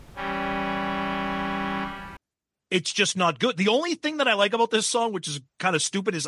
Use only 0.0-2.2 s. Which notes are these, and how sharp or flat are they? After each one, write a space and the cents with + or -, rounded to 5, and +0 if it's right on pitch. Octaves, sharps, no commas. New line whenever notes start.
E3 +0 G3 +0 C#4 +0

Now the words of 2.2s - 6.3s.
It's just not good. The only thing that I like about this song, which is kind of stupid, is